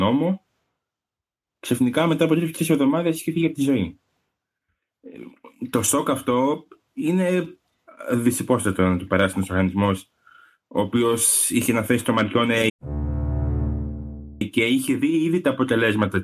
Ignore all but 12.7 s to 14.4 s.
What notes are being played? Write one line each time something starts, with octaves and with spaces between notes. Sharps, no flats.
D2 A2 C3